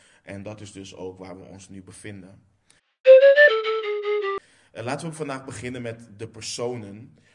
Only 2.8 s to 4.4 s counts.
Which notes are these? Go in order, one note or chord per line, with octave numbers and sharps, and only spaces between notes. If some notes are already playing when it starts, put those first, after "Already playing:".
C5
C#5
D5
A4
A4
G#4
G#4
G4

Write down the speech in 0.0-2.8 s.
En dat is dus ook waar we ons nu bevinden.